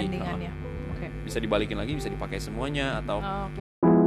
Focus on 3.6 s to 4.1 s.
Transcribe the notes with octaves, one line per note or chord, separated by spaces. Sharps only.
F3 G#3 B3 E4